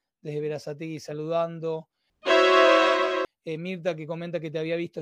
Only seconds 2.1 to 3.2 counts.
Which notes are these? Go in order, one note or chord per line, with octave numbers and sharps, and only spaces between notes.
E4 F#4 C5 C#5 D#5 E5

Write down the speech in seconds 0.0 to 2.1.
desde Verazategui saludando,